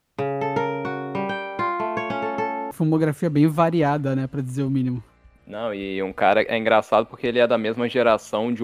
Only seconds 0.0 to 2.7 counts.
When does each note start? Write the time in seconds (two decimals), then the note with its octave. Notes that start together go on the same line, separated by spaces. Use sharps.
0.18 C#3
0.41 A4
0.56 A#4
0.85 F#4
1.15 G3
1.29 G5
1.59 F4
1.80 A3
1.97 C#5
2.10 C#4
2.22 A4
2.38 A4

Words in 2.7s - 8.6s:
filmografia bem variada, né, pra dizer o mínimo. Não, e um cara é engraçado porque ele é da mesma geração de